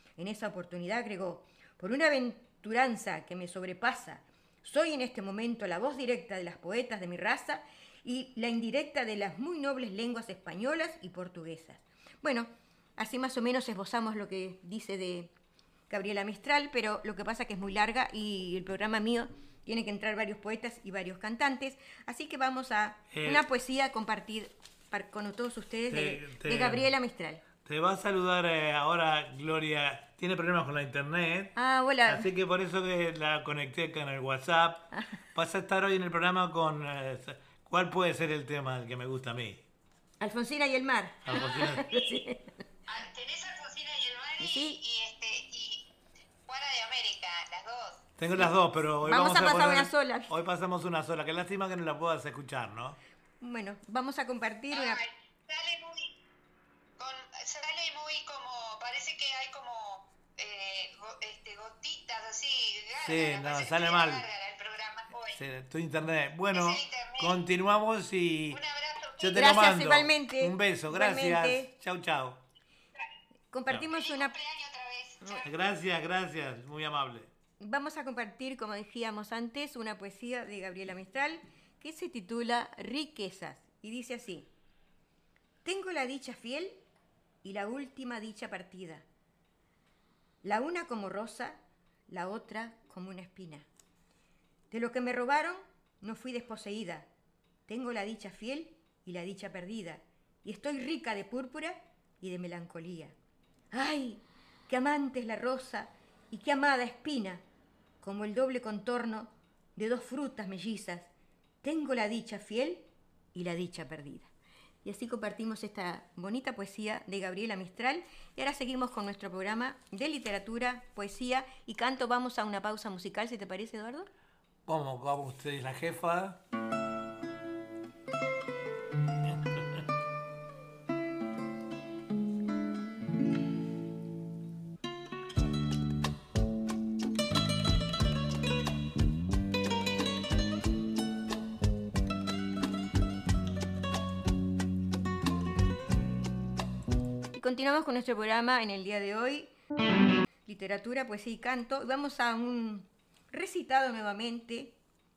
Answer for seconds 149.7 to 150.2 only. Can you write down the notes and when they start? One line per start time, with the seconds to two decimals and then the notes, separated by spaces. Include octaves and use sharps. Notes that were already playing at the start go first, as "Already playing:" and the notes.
Already playing: D4
149.79 A3 E4
149.89 F#3
149.93 G3
149.98 B3
150.08 F#3